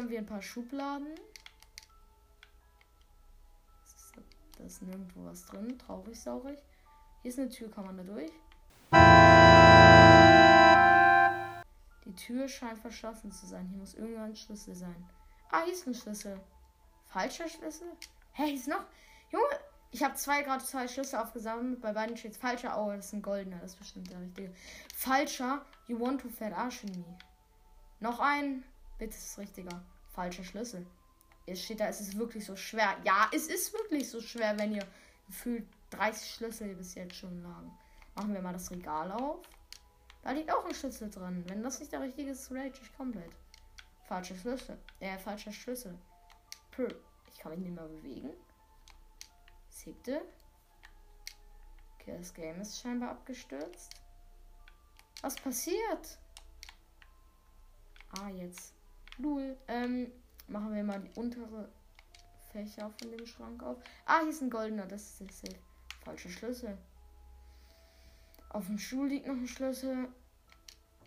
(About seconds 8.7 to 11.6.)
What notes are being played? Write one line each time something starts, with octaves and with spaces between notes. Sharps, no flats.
E2 A2 E4 F4 G5 B5 E6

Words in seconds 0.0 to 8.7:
haben wir ein paar Schubladen. Da ist nirgendwo was drin. Traurig, saurig. Hier ist eine Tür, kann man da durch?